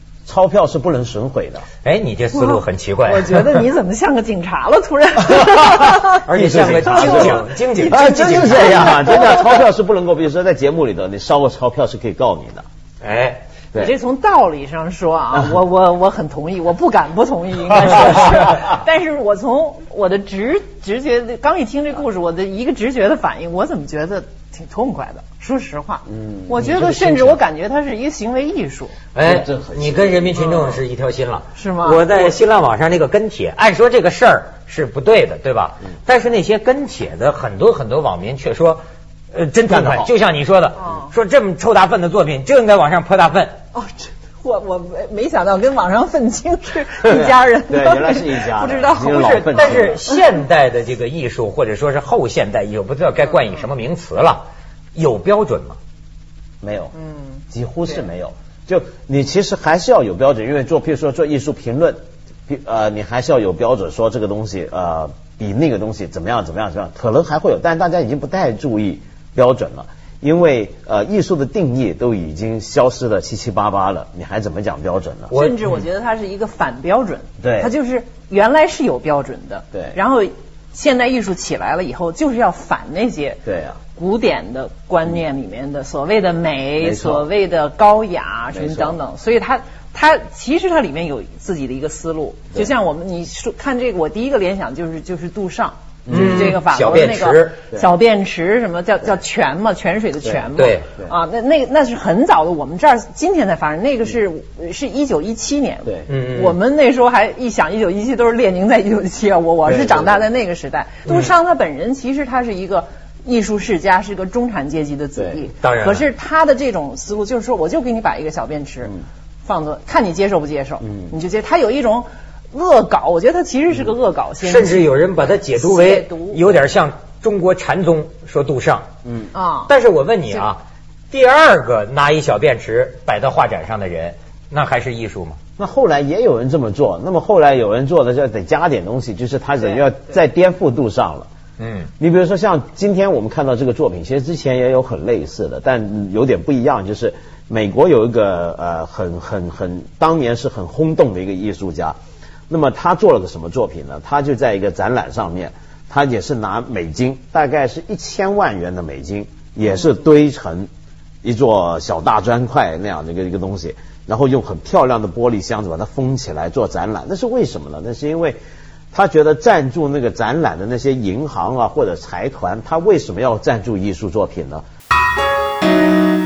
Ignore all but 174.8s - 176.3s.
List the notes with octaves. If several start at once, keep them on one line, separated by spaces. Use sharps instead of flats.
B5 C#6 D#6 E6 A#6 D#7
G#4 C#5
F#3 D#4 E4